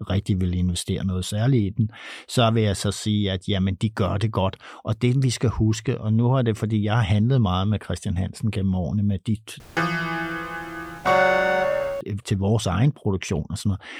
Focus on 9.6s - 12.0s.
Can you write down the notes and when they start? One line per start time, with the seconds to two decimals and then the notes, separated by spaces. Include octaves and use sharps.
9.77 E3 F3
11.06 C#2 F#3 C#5 D5 F#5 C#6 F#6